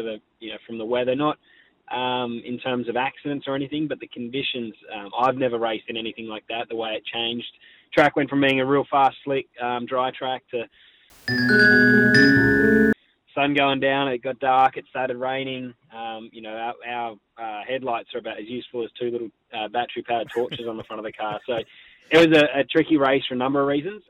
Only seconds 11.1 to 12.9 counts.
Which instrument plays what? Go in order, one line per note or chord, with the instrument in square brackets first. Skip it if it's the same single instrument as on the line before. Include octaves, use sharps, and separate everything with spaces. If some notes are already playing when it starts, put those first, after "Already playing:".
[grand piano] B2 [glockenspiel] A6
[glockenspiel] G#6
[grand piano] G#3 [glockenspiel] F#6
[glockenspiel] G#6
[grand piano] B2
G#3
[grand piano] C#3 [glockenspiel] A6
[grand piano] C#2
A3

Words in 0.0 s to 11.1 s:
Whether you know from the weather, not um, in terms of accidents or anything, but the conditions. Um, I've never raced in anything like that. The way it changed, track went from being a real fast, slick, um, dry track to